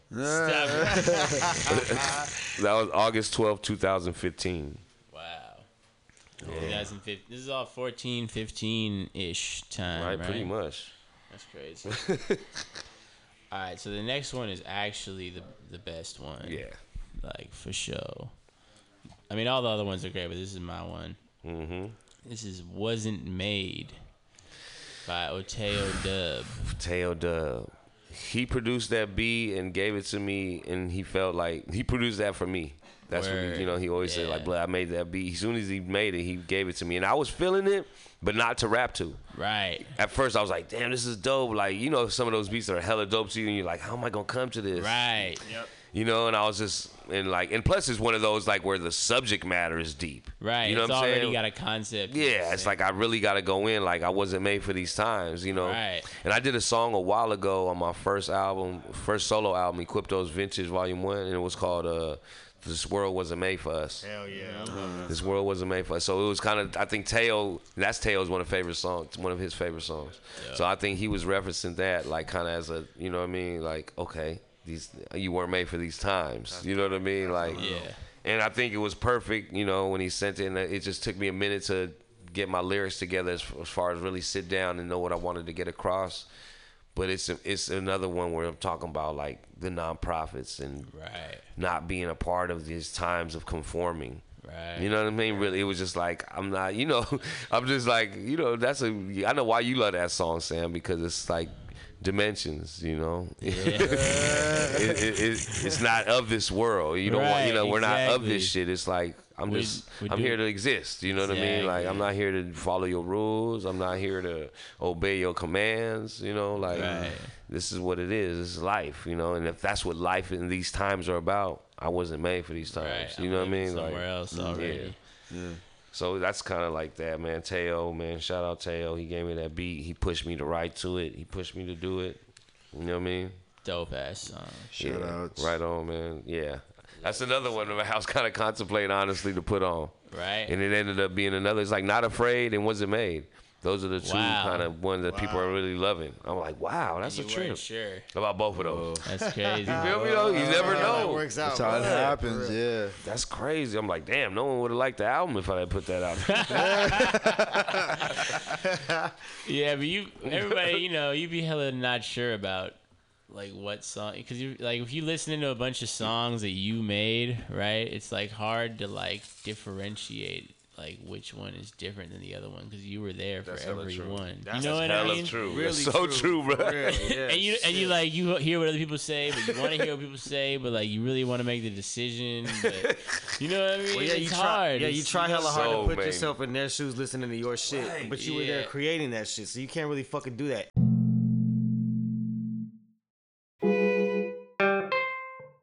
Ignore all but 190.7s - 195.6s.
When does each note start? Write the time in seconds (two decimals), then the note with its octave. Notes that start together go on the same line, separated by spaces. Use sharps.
190.77 B2 F3 G#3 A3
193.63 G3 F4 G#4 B4
194.60 G3
194.92 C5